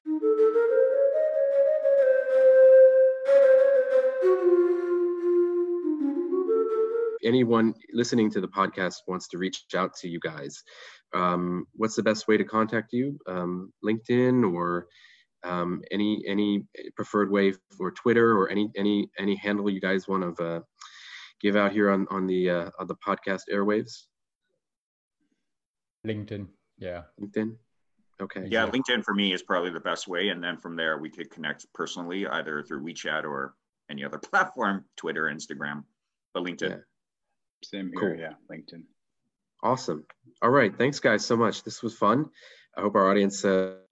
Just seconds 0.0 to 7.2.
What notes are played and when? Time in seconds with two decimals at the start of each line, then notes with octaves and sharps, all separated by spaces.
0.06 D#4
0.22 A4
0.37 A4
0.54 A#4
0.70 C5
0.91 C#5
1.12 D#5
1.34 C#5
1.50 C#5
1.66 D#5
1.83 C#5
1.98 C#5
2.02 C5
2.31 C5
3.26 C#5
3.42 C5
3.59 C#5
3.74 C5
3.90 C5
4.22 F#4
4.39 F#4
4.43 F4
5.19 F4
5.83 D#4
5.99 C#4
6.16 F4
6.31 F#4
6.47 A4
6.69 A4
6.90 A#4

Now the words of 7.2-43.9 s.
anyone listening to the podcast wants to reach out to you guys, um, what's the best way to contact you? Um, LinkedIn or um, any any preferred way for Twitter or any any any handle you guys want to uh, give out here on on the uh, on the podcast airwaves? LinkedIn. Yeah. LinkedIn. Okay. Yeah, LinkedIn for me is probably the best way, and then from there we could connect personally, either through WeChat or any other platform, Twitter, Instagram, but LinkedIn. Yeah. Same here. Cool. Yeah, LinkedIn. Awesome. All right. Thanks, guys, so much. This was fun. I hope our audience uh,